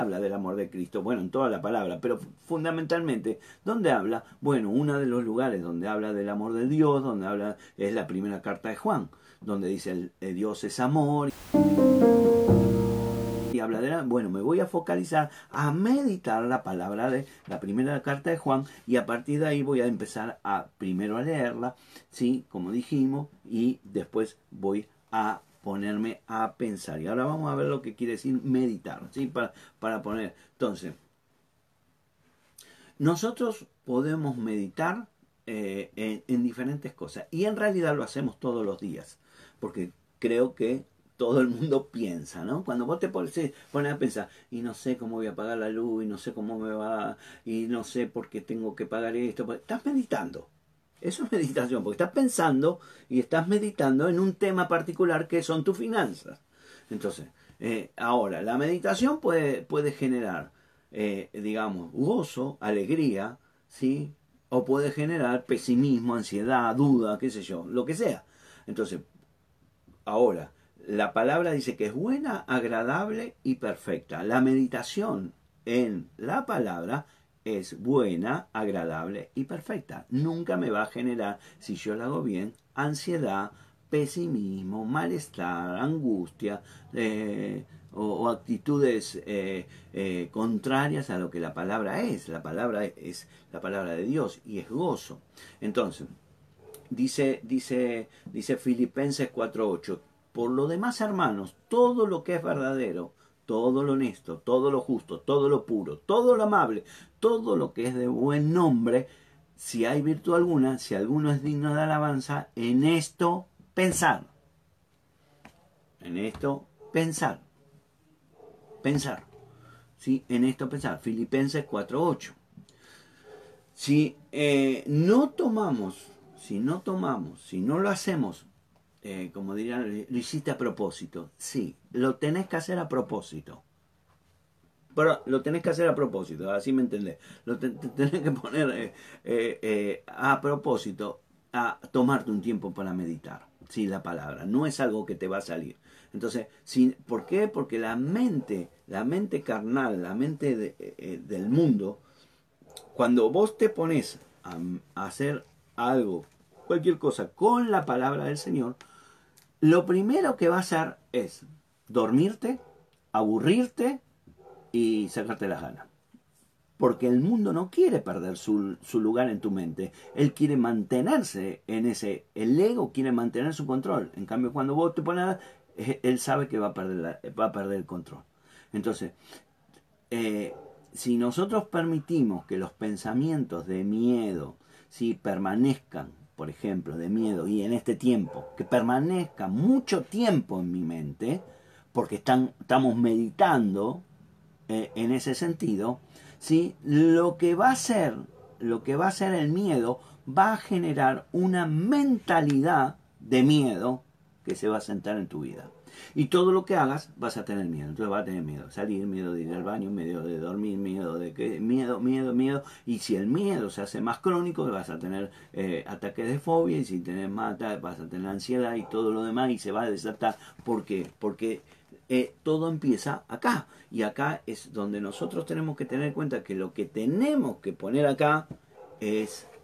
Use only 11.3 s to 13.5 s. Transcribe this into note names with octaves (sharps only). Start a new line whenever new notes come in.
G2 D#3 D4
C4
A#3
A#3
C2 A#2